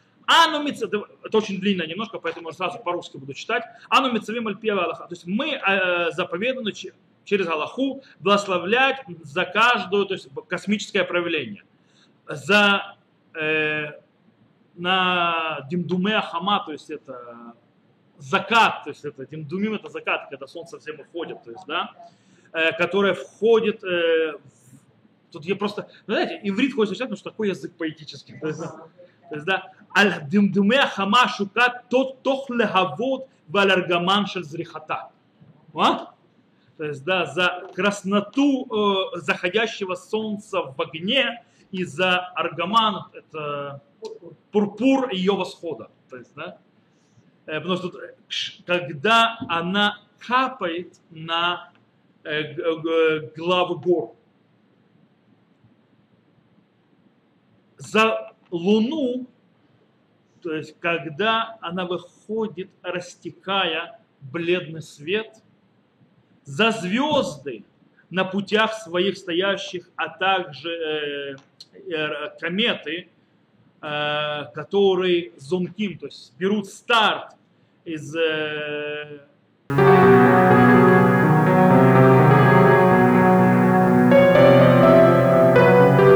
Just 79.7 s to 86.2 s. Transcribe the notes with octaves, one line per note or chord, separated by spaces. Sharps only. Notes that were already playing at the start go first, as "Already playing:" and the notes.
Already playing: C#3
F#3 G4
F#4
G4
B2
F#3
B2 G#4
F#3
B2
D#3
F#3
C3
C3 G4
D#3
G#4
F#3
F#3
B2
F#3
B2
F#3
B2
F3 C#5
C3 D5
F3 D#5
C3 E5
F3
C3
F#3 B4
C#3
G4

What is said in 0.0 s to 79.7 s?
Ану это очень длинно немножко, поэтому сразу по-русски буду читать. Ану мицавим аль То есть мы э, заповеданы через Аллаху благословлять за каждую, то есть космическое проявление. За э, на Димдуме Ахама, то есть это закат, то есть это Димдумим это закат, когда солнце совсем уходит, то есть, да, э, которое входит э, в, тут я просто, ну, знаете, иврит хочется читать, потому что такой язык поэтический. То есть, да, аль димдуме хама шукат тот тох лехавод валяргаман шель зрихата. А? То есть да, за красноту э, заходящего солнца в огне и за аргаман, это пурпур ее восхода. То есть, да, э, потому что когда она капает на э, главы гор, за луну, то есть когда она выходит, растекая бледный свет– за звезды на путях своих стоящих, а также э, э, кометы, э, которые зонким, то есть берут старт из э,